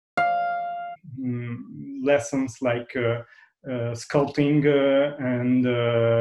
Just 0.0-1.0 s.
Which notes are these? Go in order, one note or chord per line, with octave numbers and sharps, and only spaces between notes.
F5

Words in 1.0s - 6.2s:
lessons like uh, sculpting and